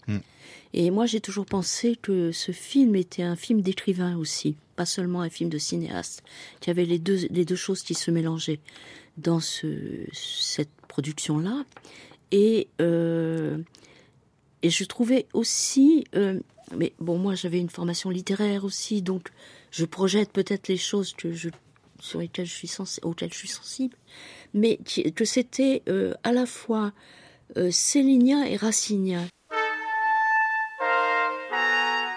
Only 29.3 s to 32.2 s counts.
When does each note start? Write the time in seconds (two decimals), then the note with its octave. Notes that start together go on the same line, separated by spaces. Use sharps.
29.51 D#4 A4
29.82 A5
30.80 D#4 A#4 C5 F5 A#5
31.51 B3 F#4 A4 G#5 A#5